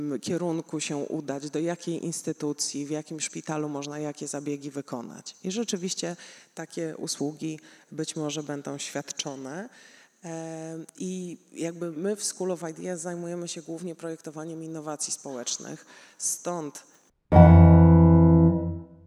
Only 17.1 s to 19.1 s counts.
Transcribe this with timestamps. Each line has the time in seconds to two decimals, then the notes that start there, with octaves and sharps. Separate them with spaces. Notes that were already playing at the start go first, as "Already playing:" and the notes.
17.32 F2 E3 F#5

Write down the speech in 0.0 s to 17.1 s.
kierunku się udać, do jakiej instytucji, w jakim szpitalu można jakie zabiegi wykonać. I rzeczywiście takie usługi być może będą świadczone. E, I jakby my w School of Ideas zajmujemy się głównie projektowaniem innowacji społecznych. Stąd